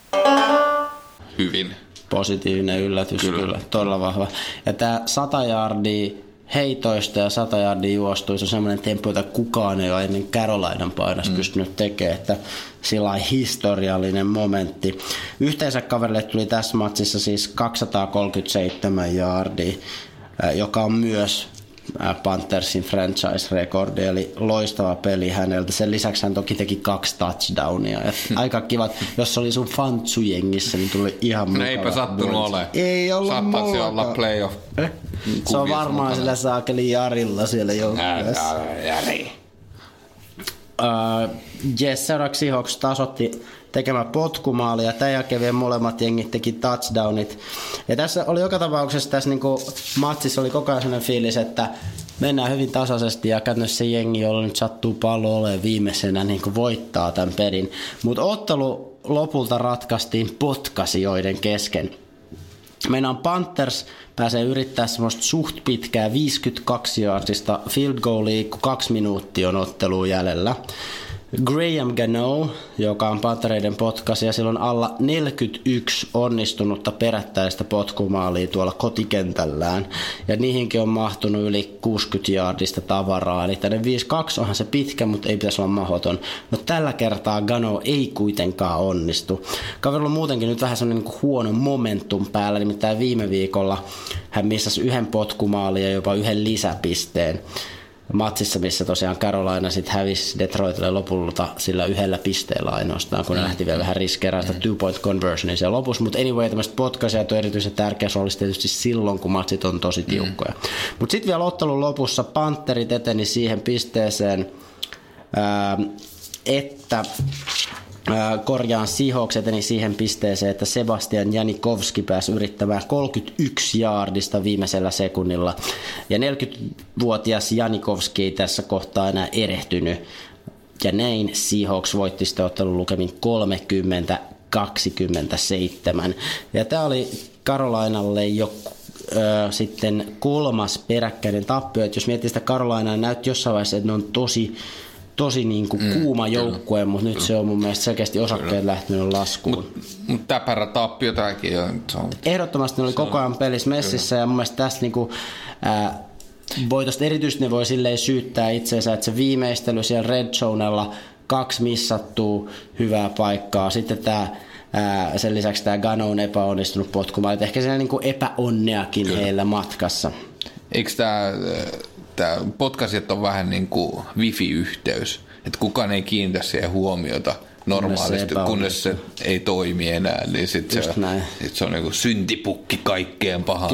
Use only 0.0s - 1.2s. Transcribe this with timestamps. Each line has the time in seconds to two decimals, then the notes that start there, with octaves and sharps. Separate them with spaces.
0.13 G3
0.25 C#4
0.37 A3
0.49 D4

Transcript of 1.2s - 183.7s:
hyvin. Positiivinen yllätys, kyllä. Kyllä. Todella vahva. Ja tämä 100 jardia heitoista ja 100 jardia juostuista on semmoinen temppu, jota kukaan ei ole ennen Carolinan paidassa mm. pystynyt tekemään, että sillä on historiallinen momentti. Yhteensä kaverille tuli tässä matsissa siis 237 jardia, joka on myös Panthersin franchise-rekordi, eli loistava peli häneltä. Sen lisäksi hän toki teki kaksi touchdownia. Et aika kiva, jos se oli sun fantsujengissä, niin tuli ihan No mukava eipä sattunut ole. Ei ollut Saattaisi mullakaan. olla playoff. Eh? Se on varmaan sillä saakeli Jarilla siellä joukkueessa. Jari. Uh, yes, seuraavaksi Seahawks tasotti tekemään potkumaali ja tämän jälkeen vielä molemmat jengit teki touchdownit. Ja tässä oli joka tapauksessa tässä niinku matsissa oli koko ajan sellainen fiilis, että mennään hyvin tasaisesti ja käytännössä se jengi, jolla nyt sattuu pallo olemaan viimeisenä, niin voittaa tämän pelin. Mutta ottelu lopulta ratkaistiin potkasioiden kesken. Meinaan Panthers pääsee yrittää semmoista suht pitkää 52 yardista field goalia, kun kaksi minuuttia on otteluun jäljellä. Graham Gano, joka on Panthereiden potkasi ja sillä on alla 41 onnistunutta perättäistä potkumaalia tuolla kotikentällään. Ja niihinkin on mahtunut yli 60 yardista tavaraa. Eli tänne 5-2 onhan se pitkä, mutta ei pitäisi olla mahdoton. No tällä kertaa Gano ei kuitenkaan onnistu. Kaverilla on muutenkin nyt vähän sellainen niin huono momentum päällä, nimittäin viime viikolla hän missasi yhden potkumaalin ja jopa yhden lisäpisteen matsissa, missä tosiaan Carolina sitten hävisi Detroitille lopulta sillä yhdellä pisteellä ainoastaan, kun ne lähti vielä vähän riskeeraan sitä two-point conversionia siellä lopussa. Mutta anyway, tämmöiset potkaisijat on erityisen tärkeä roolissa tietysti silloin, kun matsit on tosi tiukkoja. Mm. Mutta sitten vielä ottelun lopussa Panterit eteni siihen pisteeseen, ää, että korjaan Seahawks eteni siihen pisteeseen, että Sebastian Janikovski pääsi yrittämään 31 jaardista viimeisellä sekunnilla. Ja 40-vuotias Janikovski ei tässä kohtaa enää erehtynyt. Ja näin Seahawks voitti sitten ottelun lukemin 30-27. Ja tämä oli Carolinalle jo ö, sitten kolmas peräkkäinen tappio. Et jos miettii sitä Carolinaa, niin näytti jossain vaiheessa, että ne on tosi tosi niin kuin mm, kuuma joukkue, mutta nyt se on mun mielestä selkeästi osakkeet lähtenyt laskuun. Mutta mut täpärä tappio tämäkin on. Ehdottomasti ne oli koko ajan pelissä messissä ja mun mielestä tässä niinku, ää, voitosta erityisesti ne voi silleen syyttää itseensä, että se viimeistely siellä Red Zonella, kaksi missattua hyvää paikkaa, sitten tämä ää, sen lisäksi tämä Gano on epäonnistunut potkumaan, että ehkä siellä niinku epäonneakin Kyllä. heillä matkassa. Eikö tämä tää potkasijat on vähän niin kuin wifi-yhteys, että kukaan ei kiinnitä siihen huomiota normaalisti, Kunnes se kunnes se ei toimi enää, niin sitten Just se, sit se on niin kuin syntipukki kaikkeen pahaan.